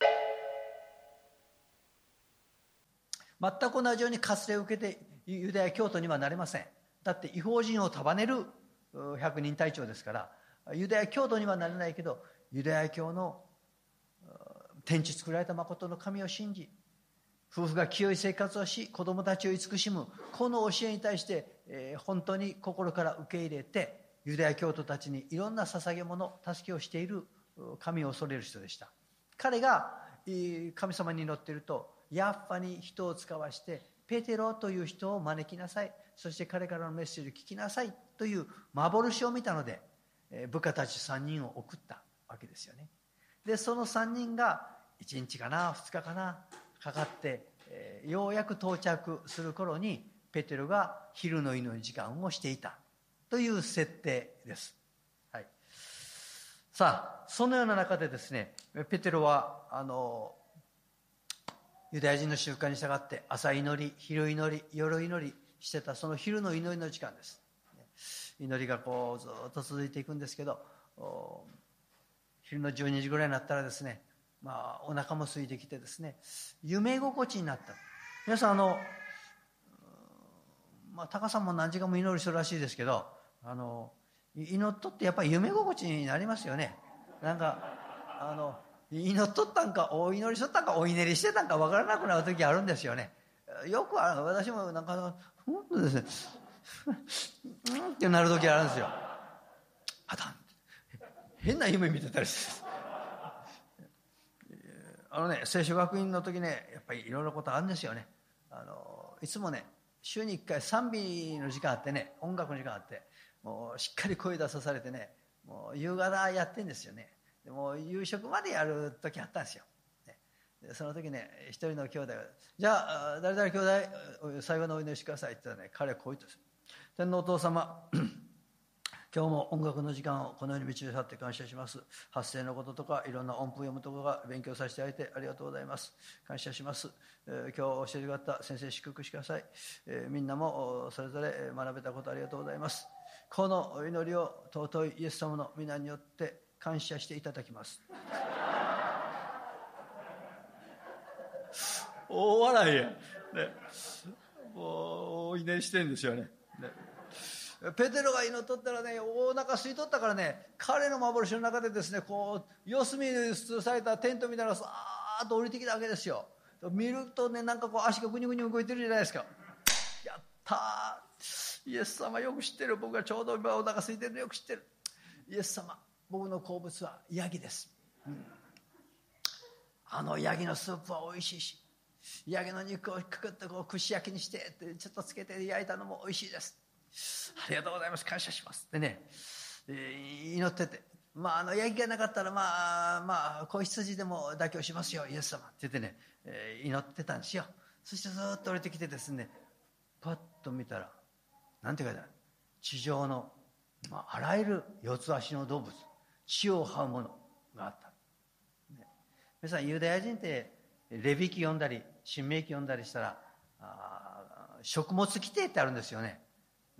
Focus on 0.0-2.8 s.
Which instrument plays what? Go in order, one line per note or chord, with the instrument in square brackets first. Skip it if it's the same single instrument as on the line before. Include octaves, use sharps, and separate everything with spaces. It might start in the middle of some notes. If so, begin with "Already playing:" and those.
[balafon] A4 C#5 D5 E5 F5 G#5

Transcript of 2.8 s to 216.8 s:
全く同じように割礼を受けてユダヤ教徒にはなれません。だって違法人を束ねる百人隊長ですから、ユダヤ教徒にはなれないけど、ユダヤ教の天地作られた誠の神を信じ、夫婦が清い生活をし、子供たちを慈しむ、この教えに対して、えー、本当に心から受け入れて、ユダヤ教徒たちにいろんな捧げ物、助けをしている神を恐れる人でした。彼が神様に祈っているとヤッファに人を使わしてペテロという人を招きなさいそして彼からのメッセージを聞きなさいという幻を見たので 部下たち3人を送ったわけですよね でその3人が1日かな2日かな かかって、ようやく到着する頃にペテロが昼の祈り時間をしていたという設定です。はい。さあ、そのような中でですね、ペテロは、あの、ユダヤ人の習慣に従って朝祈り、昼祈り、夜祈りしてたその昼の祈りの時間です。祈りがこうずっと続いていくんですけど、昼の12時ぐらいになったらですね、まあ、お腹も空いてきてですね、夢心地になった。皆さん、あの、まあ、高さんも何時間も祈りするらしいですけど、あの、祈っとってやっぱり夢心地になりますよね。なんか、あの、祈っとったんか、お祈りしとったんか、お祈りしてたんか分からなくなる時あるんですよね。よくある、私もなんか、本当ですね、うんってなる時あるんですよ。あたん。変な夢見てたりする。あのね、聖書学院の時ね、やっぱりいろいろことあるんですよね。あの、いつもね、週に1回賛美の時間あってね、音楽の時間あって、もうしっかり声出さされてね、もう夕方やってんですよね。でも夕食までやる時あったんですよ。でその時ね、一人の兄弟が、じゃあ、誰々兄弟、最後のお祈りしてくださいって言ったらね、彼はこう言ったんです。天皇お父様、今日も音楽の時間をこのように導いって感謝します。発声のこととか、いろんな音符読むところが勉強させてあげてありがとうございます。感謝します。えー、今日教えてくださった先生、祝福してください。えー、みんなもそれぞれ学べたことありがとうございます。この祈りを尊いイエス様の皆によって感謝していただきます。大笑いや。ね、もう、お祈りしてるんですよね。ねペテロが祈っとったらね、お腹空いとったからね、彼の幻の中でですね、こう、四隅に通されたテントみたいなのがさーっと降りてきたわけですよ。見るとね、なんかこう足がぐにぐに動いてるじゃないですか。やったーイエス様よく知ってる。僕がちょうど今お腹空いてるのよく知ってる。イエス様、僕の好物はヤギです。うん、あのヤギのスープは美味しいし、ヤギの肉をくくってこう串焼きにしてちょっとつけて焼いたのも美味しいです。ありがとうございます。感謝します。ってね、えー、祈ってて。まあ、あの、ヤギがなかったら、まあ、まあ、子羊でも妥協しますよ、イエス様。って言ってね、えー、祈ってたんですよ。そしてずっと降りてきてですね、パッと見たら、なんて書いてある？地上の、まあ、あらゆる四つ足の動物、血を這うものがあった。ね、皆さん、ユダヤ人って、レビ記読んだり、新明記読んだりしたら、あ食物規定ってあるんですよね。